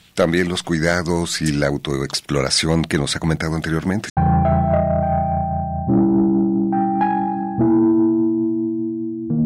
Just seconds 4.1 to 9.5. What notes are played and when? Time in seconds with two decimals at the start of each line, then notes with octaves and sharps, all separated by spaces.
4.17 E2 C#3 E3 G3 G5
4.45 E5
4.73 D#5
5.03 G5
5.87 B2 G3 C#4 E4
6.72 G5
7.01 G#5
7.58 B2 A#3 E4
9.30 D#3 A#3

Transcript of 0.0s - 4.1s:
También los cuidados y la autoexploración que nos ha comentado anteriormente.